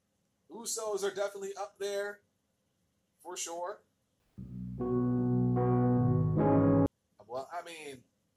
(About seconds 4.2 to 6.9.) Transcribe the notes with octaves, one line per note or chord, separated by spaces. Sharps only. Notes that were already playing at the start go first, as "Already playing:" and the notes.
B1
B2 B3 F#4
B1
B2 B3 F#4
G#1
G#2 E3 G#3 C#4